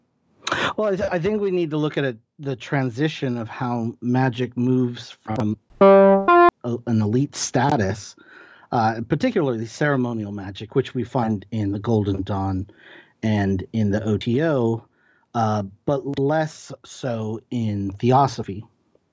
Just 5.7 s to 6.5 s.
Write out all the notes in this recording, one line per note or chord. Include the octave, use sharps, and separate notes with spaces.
G3
F4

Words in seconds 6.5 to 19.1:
a, an elite status, uh, particularly ceremonial magic, which we find in the Golden Dawn and in the OTO, uh, but less so in Theosophy.